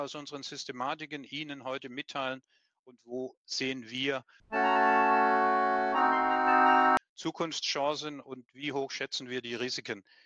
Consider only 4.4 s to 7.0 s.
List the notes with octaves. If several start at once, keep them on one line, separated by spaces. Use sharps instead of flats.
A3 C#4 F#4 A5
A#5
A5
C4 D#4 F#4 A#5
C6
A#5
A5
A#5